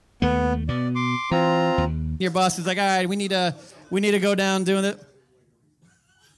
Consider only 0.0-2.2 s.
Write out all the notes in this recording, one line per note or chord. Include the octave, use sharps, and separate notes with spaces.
D#2 A3 B3
B2 B3 D5
C6 D6
E3 C4 F4 A#5
D#2